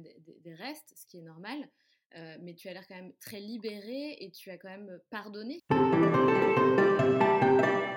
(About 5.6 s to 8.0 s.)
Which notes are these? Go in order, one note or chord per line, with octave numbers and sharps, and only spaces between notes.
C3 A4
E3 G3
D5
C3 C5
A4
G3
A4
C3 C5
G3 D5
C3 E5
G3 A5
C3 G5
E5
G3 D5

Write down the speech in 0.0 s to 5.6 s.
des, restes, ce qui est normal. Euh, mais tu as l'air quand même très libéré et tu as quand même pardonné